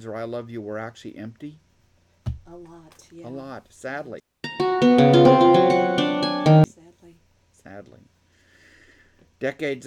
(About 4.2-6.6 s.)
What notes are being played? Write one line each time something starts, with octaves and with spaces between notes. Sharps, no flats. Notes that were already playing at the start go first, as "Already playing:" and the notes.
A#5
F#4
B3
C#3
F4
C4
F4
F#3
F#5
D4
G#5
D#3